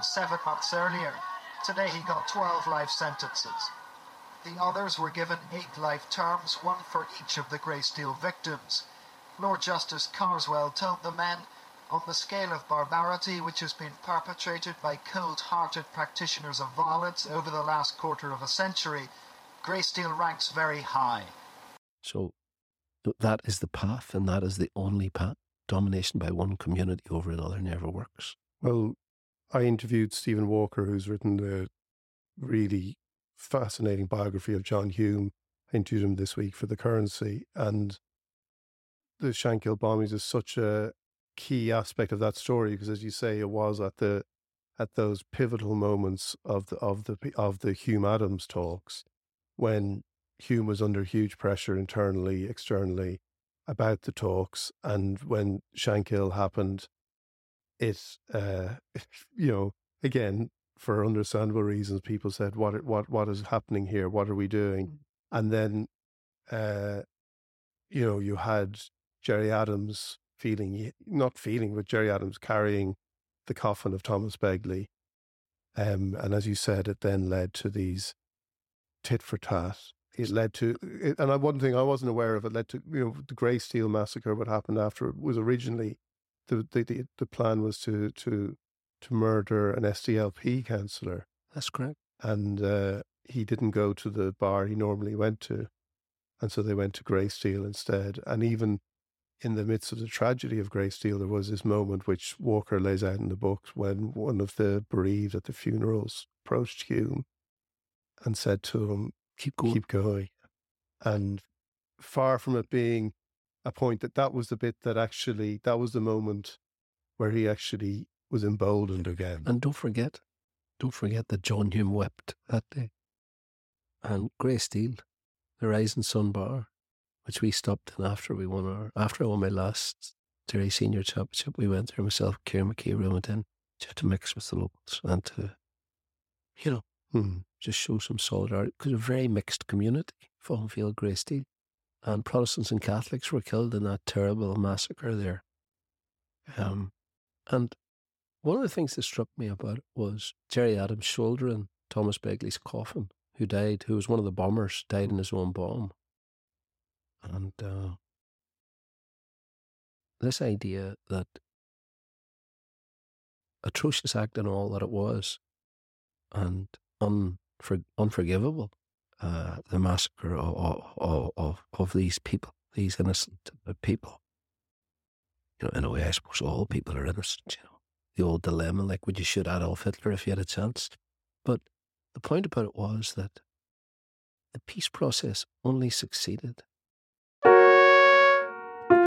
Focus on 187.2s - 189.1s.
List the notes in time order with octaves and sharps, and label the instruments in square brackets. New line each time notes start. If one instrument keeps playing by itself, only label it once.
[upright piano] F#4 A#4 [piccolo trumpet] C#5
[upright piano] F4